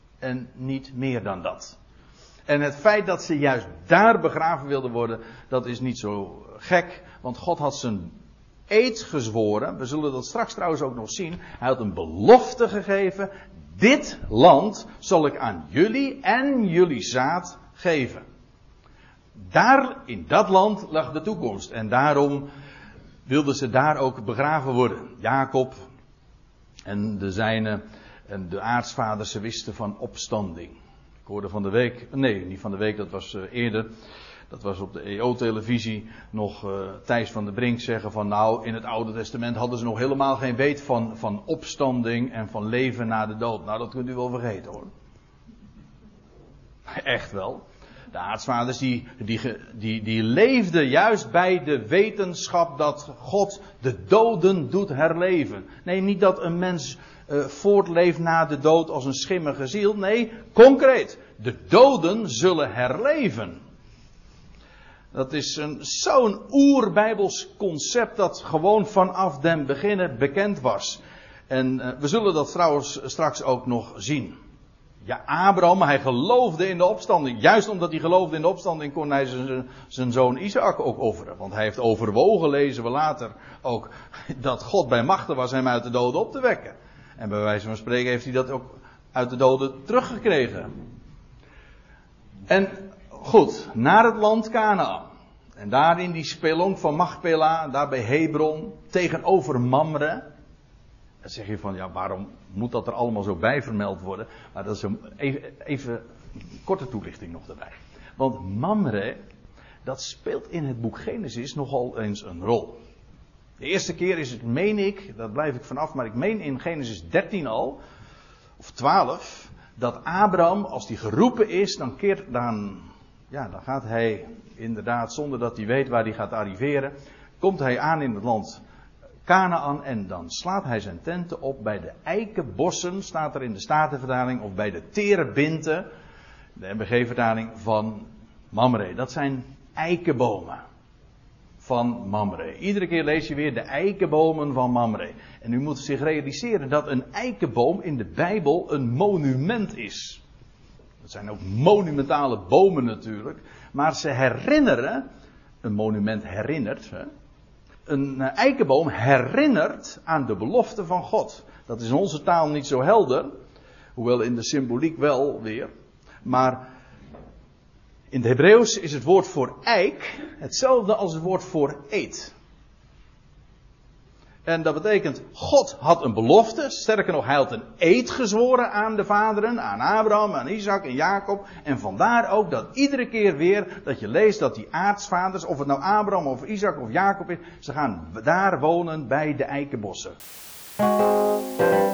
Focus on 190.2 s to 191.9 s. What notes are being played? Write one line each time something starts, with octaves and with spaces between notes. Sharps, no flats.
G#3 F#4
G#3 C4
G2 F3 C5
G3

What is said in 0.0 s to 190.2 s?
En niet meer dan dat. En het feit dat ze juist daar begraven wilden worden, dat is niet zo gek. Want God had zijn eed gezworen. We zullen dat straks trouwens ook nog zien. Hij had een belofte gegeven. Dit land zal ik aan jullie en jullie zaad geven. Daar, in dat land, lag de toekomst. En daarom wilden ze daar ook begraven worden. Jacob en de zijne en de aartsvaders, ze wisten van opstanding. Ik hoorde van de week, nee, niet van de week, dat was eh, eerder. Dat was op de EO-televisie nog uh, Thijs van de Brink zeggen van nou, in het Oude Testament hadden ze nog helemaal geen weet van, van opstanding en van leven na de dood. Nou, dat kunt u wel vergeten hoor. Echt wel. De aartsvaders die, die, die, die leefden juist bij de wetenschap dat God de doden doet herleven. Nee, niet dat een mens uh, voortleeft na de dood als een schimmige ziel. Nee, concreet. De doden zullen herleven. Dat is zo'n oerbijbels concept dat gewoon vanaf den beginnen bekend was. En uh, we zullen dat trouwens straks ook nog zien. Ja, Abraham, hij geloofde in de opstanding. Juist omdat hij geloofde in de opstanding kon hij zijn, zijn zoon Isaac ook offeren. Want hij heeft overwogen, lezen we later ook, dat God bij machten was hem uit de doden op te wekken. En bij wijze van spreken heeft hij dat ook uit de doden teruggekregen. En goed, naar het land Canaan. En daar in die spelonk van Machpela, daar bij Hebron, tegenover Mamre. Dan zeg je van, ja, waarom moet dat er allemaal zo bij vermeld worden? Maar dat is een, even, even korte toelichting nog daarbij. Want Mamre, dat speelt in het boek Genesis nogal eens een rol. De eerste keer is het, meen ik, daar blijf ik vanaf, maar ik meen in Genesis 13 al, of 12, dat Abraham, als die geroepen is, dan, keert, dan, ja, dan gaat hij inderdaad, zonder dat hij weet waar hij gaat arriveren, komt hij aan in het land Canaan en dan slaat hij zijn tenten op bij de eikenbossen, staat er in de Statenvertaling, of bij de terebinten, de MBG-vertaling van Mamre. Dat zijn eikenbomen van Mamre. Iedere keer lees je weer de eikenbomen van Mamre. En u moet zich realiseren dat een eikenboom in de Bijbel een monument is. Dat zijn ook monumentale bomen natuurlijk. Maar ze herinneren, een monument herinnert, hè, een eh, eikenboom herinnert aan de belofte van God. Dat is in onze taal niet zo helder, hoewel in de symboliek wel weer. Maar in het Hebreeuws is het woord voor eik hetzelfde als het woord voor eet. En dat betekent, God had een belofte. Sterker nog, hij had een eed gezworen aan de vaderen, aan Abraham, aan Isaac en Jacob. En vandaar ook dat iedere keer weer dat je leest dat die aartsvaders, of het nou Abraham of Isaac of Jacob is, ze gaan daar wonen bij de eikenbossen.